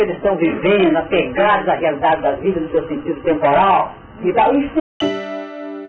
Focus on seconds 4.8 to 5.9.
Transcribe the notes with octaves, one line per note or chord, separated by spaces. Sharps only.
G3 D4 E5 F#7